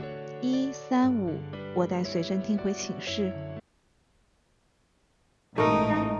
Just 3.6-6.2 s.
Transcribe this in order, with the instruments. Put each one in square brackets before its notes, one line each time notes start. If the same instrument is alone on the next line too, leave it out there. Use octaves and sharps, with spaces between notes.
[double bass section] A1 G#2 [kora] A3 A#4 [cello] D#4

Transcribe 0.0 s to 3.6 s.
一三五我带随身听回寝室，